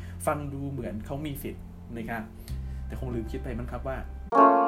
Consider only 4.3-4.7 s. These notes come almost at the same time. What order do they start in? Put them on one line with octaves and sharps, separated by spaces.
A#3 C#4 A3 F4